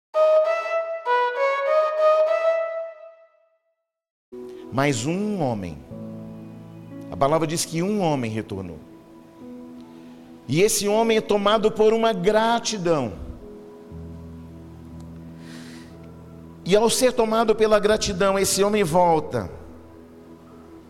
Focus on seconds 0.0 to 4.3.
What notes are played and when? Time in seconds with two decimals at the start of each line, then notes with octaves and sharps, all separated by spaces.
0.15 D#5
0.46 E5
1.07 B4
1.37 C#5
1.68 D#5
1.99 D#5
2.28 E5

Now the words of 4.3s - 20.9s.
Mas um homem A palavra diz que um homem retornou. E esse homem é tomado por uma gratidão. E ao ser tomado pela gratidão, esse homem volta.